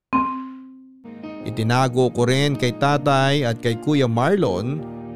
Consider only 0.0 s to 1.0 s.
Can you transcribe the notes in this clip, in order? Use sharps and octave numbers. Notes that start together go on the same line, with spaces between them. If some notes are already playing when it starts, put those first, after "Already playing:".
C4